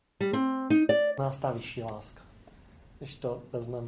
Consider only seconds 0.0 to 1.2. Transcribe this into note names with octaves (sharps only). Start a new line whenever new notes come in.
G3
C4
D#4
D5